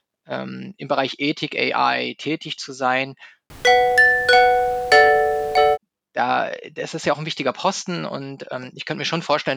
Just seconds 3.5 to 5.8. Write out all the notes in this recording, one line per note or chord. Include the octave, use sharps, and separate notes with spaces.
B4 F#5 B6
A6
B4 F#5 F#6
A4 D5 F#5 A6
A4 D5 F#5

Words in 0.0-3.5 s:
ähm, im Bereich Ethik, AI tätig zu sein,